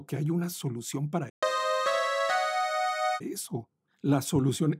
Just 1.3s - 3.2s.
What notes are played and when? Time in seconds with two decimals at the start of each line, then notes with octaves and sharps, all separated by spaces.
1.42 C5 D#5
1.86 C#5 E5
2.29 D#5 F#5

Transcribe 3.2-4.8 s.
eso. La solución